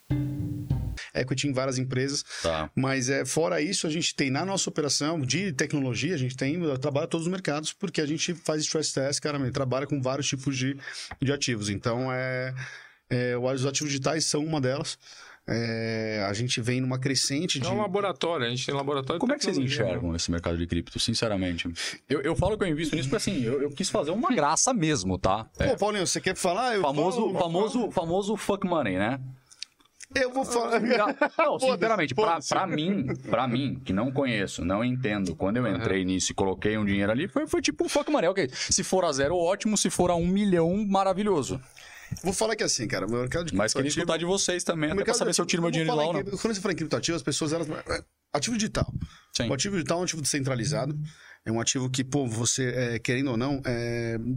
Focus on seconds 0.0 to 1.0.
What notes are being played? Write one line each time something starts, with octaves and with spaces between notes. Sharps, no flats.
F#1 C3 D4
G#2 B2 E3
A#1 G2 B2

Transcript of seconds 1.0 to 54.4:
equity em várias empresas. Tá. Mas é, fora isso, a gente tem na nossa operação de tecnologia, a gente tem, trabalha todos os mercados, porque a gente faz stress test, cara, trabalha com vários tipos de, de ativos. Então, é, é, os ativos digitais são uma delas. É, a gente vem numa crescente de. É um laboratório, a gente tem laboratório Como é que vocês né? enxergam esse mercado de cripto, sinceramente? Eu, eu falo que eu invisto nisso porque assim, eu, eu quis fazer uma graça mesmo, tá? Pô, Paulinho, você quer falar? Eu Famoso, falo- famoso, famoso fuck money, né? Eu vou falar. Não, sinceramente, pra, pra mim, pra mim, que não conheço, não entendo, quando eu entrei nisso e coloquei um dinheiro ali, foi, foi tipo um fuck money. Ok, se for a zero, ótimo, se for a um milhão, maravilhoso. Vou falar que assim, cara, o mercado de Mas queria escutar de vocês também, até pra saber se eu tiro meu dinheiro de lá ou não. Quando você fala em criptoativo, as pessoas, elas... Ativo digital. Sim. O ativo digital é um ativo descentralizado. É um ativo que, pô, você, é, querendo ou não, é,